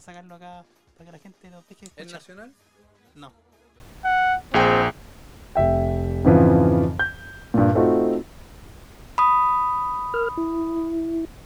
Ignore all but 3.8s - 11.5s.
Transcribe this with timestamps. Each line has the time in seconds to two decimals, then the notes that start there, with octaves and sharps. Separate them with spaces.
4.05 F#5
4.54 A#1 C4 G#4 G5
5.55 F1 E5 G5
6.24 F2 G#2 C#3 E3 F3
6.99 G6
7.54 G2 A#2
7.75 A3 C4 D#4 F4 F#4
9.18 B5 D#6
10.14 A#4 F6
10.37 E4